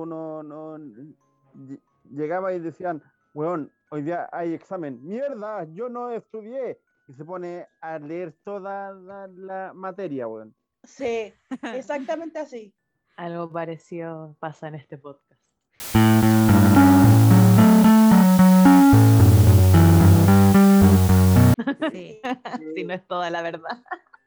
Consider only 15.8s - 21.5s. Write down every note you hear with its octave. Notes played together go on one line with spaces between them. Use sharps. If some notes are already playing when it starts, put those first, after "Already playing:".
A2
A2
G2
C#4
A2
F#3
A3
A3
F#3
F#3
C#4
A2
F#2
F#2
E3
G2
G3
G3
F#2
F#2
B2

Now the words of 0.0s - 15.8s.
uno no ll- llegaba y decían, weón, hoy día hay examen, mierda, yo no estudié, y se pone a leer toda la, la materia, weón. Sí, exactamente así. Algo parecido pasa en este podcast.